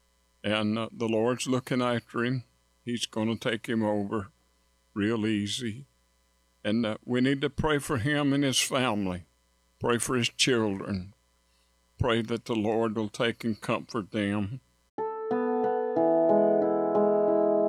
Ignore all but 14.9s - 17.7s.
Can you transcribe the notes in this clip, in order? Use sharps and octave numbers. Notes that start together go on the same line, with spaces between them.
A4
B3
B3
E3
G#3
E4
G#3
E4